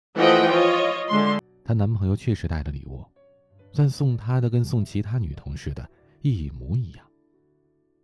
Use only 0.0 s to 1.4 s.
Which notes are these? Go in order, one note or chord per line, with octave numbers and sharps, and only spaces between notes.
E3 F3 A3 D#5 F#5 G5
F4 C#5 D#5
D3 G#3 C6